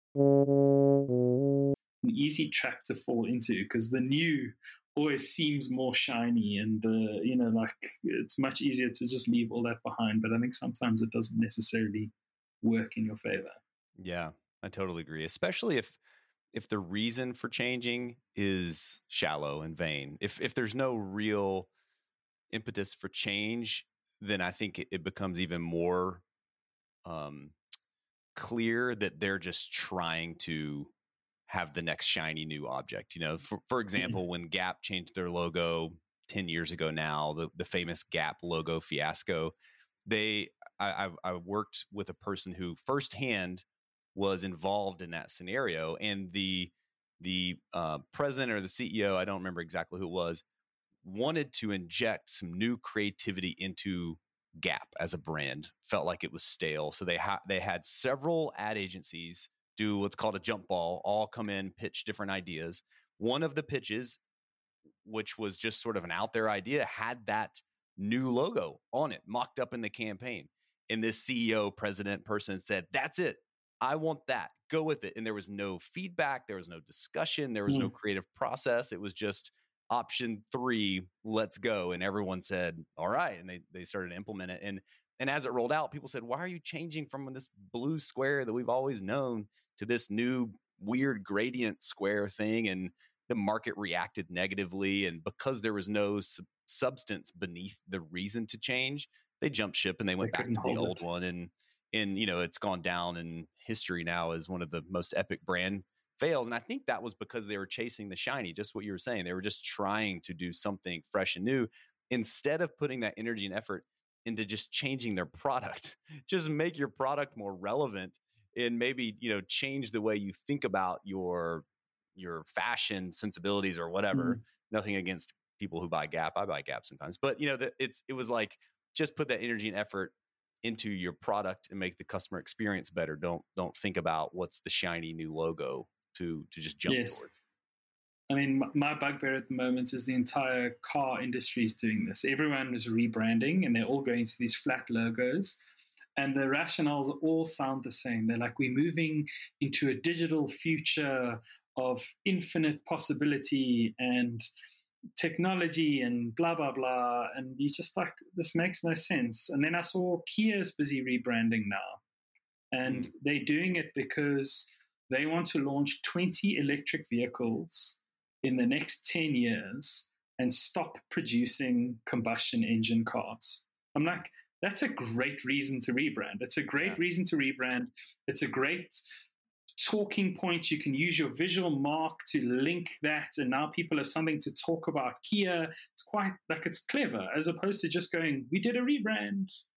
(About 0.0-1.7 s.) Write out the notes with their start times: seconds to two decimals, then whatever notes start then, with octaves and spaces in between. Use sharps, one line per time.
0.16 C#3
0.47 C#3
1.08 B2
1.39 C#3